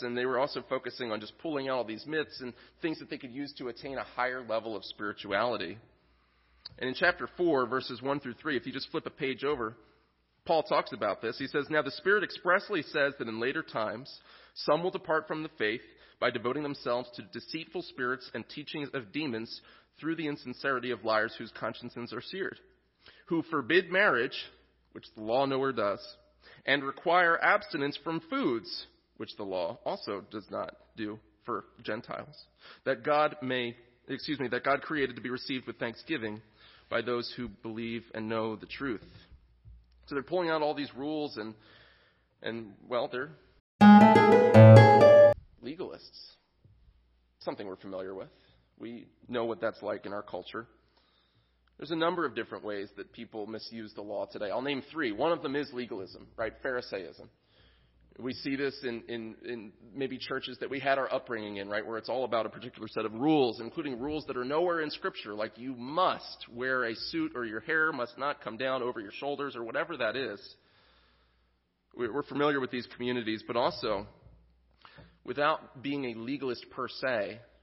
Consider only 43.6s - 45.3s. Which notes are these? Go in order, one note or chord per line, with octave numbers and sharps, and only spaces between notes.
G#3
A3
G#4
B4
A2
G#4
D5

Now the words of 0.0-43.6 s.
And they were also focusing on just pulling out all these myths and things that they could use to attain a higher level of spirituality. And in chapter 4, verses 1 through 3, if you just flip a page over, Paul talks about this. He says, Now the Spirit expressly says that in later times, some will depart from the faith by devoting themselves to deceitful spirits and teachings of demons through the insincerity of liars whose consciences are seared, who forbid marriage which the law nowhere does, and require abstinence from foods, which the law also does not do for Gentiles, that God may, excuse me, that God created to be received with thanksgiving by those who believe and know the truth. So they're pulling out all these rules and, and well, they're